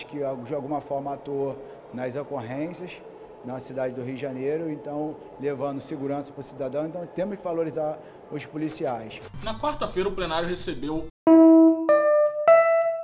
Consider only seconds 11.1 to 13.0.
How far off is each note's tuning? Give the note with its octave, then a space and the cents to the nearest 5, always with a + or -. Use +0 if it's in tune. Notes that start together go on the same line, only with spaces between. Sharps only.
E4 -25
D5 +30
E5 +10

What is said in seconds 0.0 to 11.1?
que de alguma forma atuam nas ocorrências na cidade do Rio de Janeiro, então levando segurança para o cidadão, então temos que valorizar os policiais. Na quarta-feira, o plenário recebeu